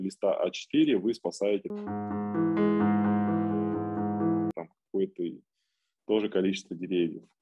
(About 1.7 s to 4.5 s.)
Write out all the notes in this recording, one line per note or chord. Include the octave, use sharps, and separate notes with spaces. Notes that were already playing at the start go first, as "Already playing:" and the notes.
Already playing: G#3
G#2
G#2
E3
G#3
G#2
G#2
E3
G#3
G#2
G#2
E3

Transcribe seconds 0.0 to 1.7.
листа А4, вы спасаете